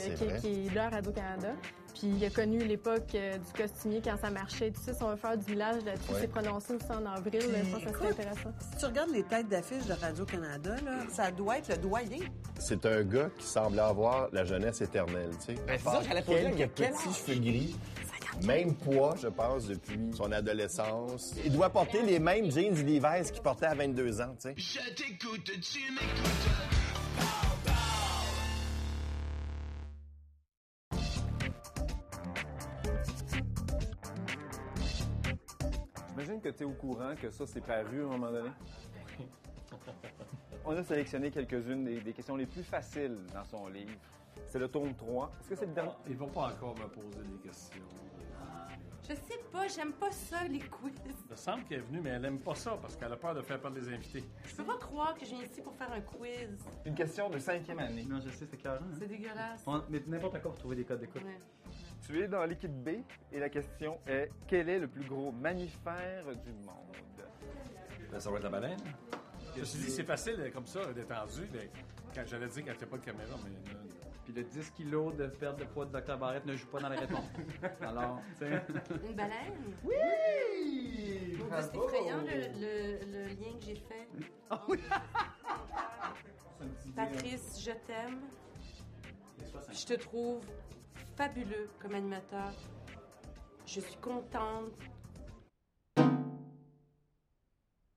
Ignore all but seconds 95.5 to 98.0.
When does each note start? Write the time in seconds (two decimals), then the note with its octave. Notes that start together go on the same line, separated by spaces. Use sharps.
95.97 D3 F3 B3 C4 D#4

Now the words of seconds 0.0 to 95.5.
est là à Radio-Canada. Puis il a connu l'époque euh, du costumier quand ça marchait. Tu sais, si on veut faire du village là-dessus, Ouais. c'est prononcé aussi en avril. là, je pense que ça serait intéressant. Si tu regardes les têtes d'affiche de Radio-Canada, là, ça doit être le doyen. C'est un gars qui semble avoir la jeunesse éternelle, tu sais. Ben, c'est ça, j'allais poser Quelques question. petits cheveux gris. Même poids, je pense, depuis son adolescence. Il doit porter les mêmes jeans Levi's qu'il portait à 22 ans, tu sais. Je t'écoute, tu m'écoutes. J'imagine que tu es au courant que ça, c'est paru à un moment donné. On a sélectionné quelques-unes des, des questions les plus faciles dans son livre. C'est le tome 3. Est-ce que c'est le dernier? Ils vont pas encore me poser des questions. Je sais pas, j'aime pas ça, les quiz. Il me semble qu'elle est venue, mais elle aime pas ça parce qu'elle a peur de faire perdre les invités. Je peux pas croire que je viens ici pour faire un quiz. Une question de cinquième année. Non, je sais, c'est carré. C'est dégueulasse. Mais n'importe quoi pour trouver des codes d'écoute. Ouais. Tu es dans l'équipe B et la question est quel est le plus gros mammifère du monde? Ben, ça va être la baleine. Je me suis dit, c'est facile euh, comme ça, détendu, mais quand j'allais dire qu'elle fait pas de caméra, mais euh, Puis le 10 kilos de perte de poids de Dr. Barrett ne joue pas dans les réponses. Alors, tu sais. Une baleine? Oui! C'est effrayant le, le- le lien que j'ai fait. Patrice, je t'aime. Je te trouve fabuleux comme animateur. Je suis contente.